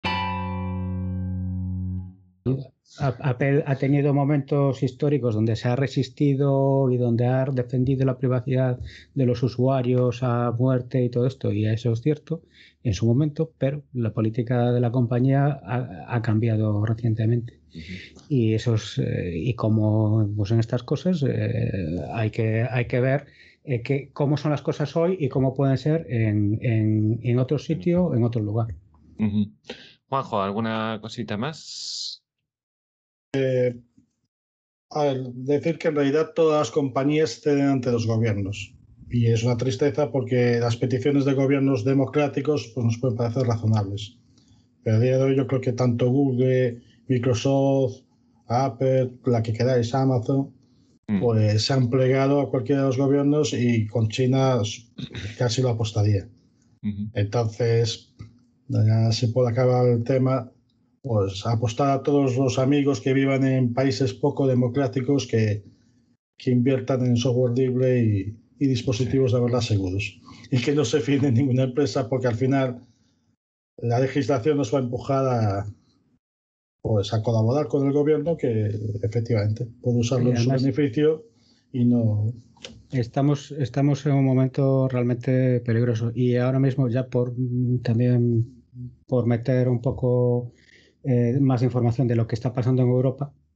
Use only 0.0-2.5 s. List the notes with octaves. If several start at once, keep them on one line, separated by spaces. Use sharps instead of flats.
F#2 C5 G5 A5 B5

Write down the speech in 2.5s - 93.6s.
Apple ha tenido momentos históricos donde se ha resistido y donde ha defendido la privacidad de los usuarios a muerte y todo esto, y eso es cierto en su momento, pero la política de la compañía ha, cambiado recientemente. Y eso eh, y como pues en estas cosas eh, hay que hay que ver eh, que, cómo son las cosas hoy y cómo pueden ser en, en, otro sitio, en otro lugar. Juanjo, ¿alguna cosita más? Eh, a ver, decir que en realidad todas las compañías ceden ante los gobiernos. Y es una tristeza porque las peticiones de gobiernos democráticos pues, nos pueden parecer razonables. Pero a día de hoy yo creo que tanto Google, Microsoft, Apple, la que queráis, Amazon, mm. pues se han plegado a cualquiera de los gobiernos y con China casi lo apostaría. Entonces, ya se puede acabar el tema, pues apostar a todos los amigos que vivan en países poco democráticos que, que inviertan en software libre y, dispositivos de verdad seguros. Y que no se fíen en ninguna empresa porque al final la legislación nos va a empujar a, pues, a colaborar con el gobierno que efectivamente puede usarlo en su beneficio y no... Estamos, estamos en un momento realmente peligroso y ahora mismo ya por también por meter un poco eh, más información de lo que está pasando en Europa